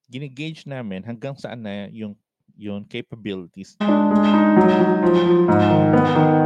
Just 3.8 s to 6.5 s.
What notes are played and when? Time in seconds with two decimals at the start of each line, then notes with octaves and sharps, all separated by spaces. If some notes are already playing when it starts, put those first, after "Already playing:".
Already playing: G#3
3.88 D4
4.11 G#3
4.33 D#4
4.56 F#3
4.79 F#3
5.03 F3
5.26 F3
5.48 G#2
5.70 D#3
5.93 B3
6.15 D#3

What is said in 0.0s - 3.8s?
ginigage namin hanggang saan na yung yung capabilities